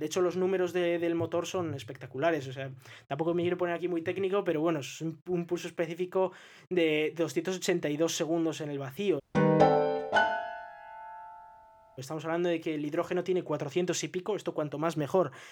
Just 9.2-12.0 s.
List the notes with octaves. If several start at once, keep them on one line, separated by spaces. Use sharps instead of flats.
D#3 G3 D#4 B4
C4 A4 D5 F#5 G5
E5 F5 G#5 A5 F#6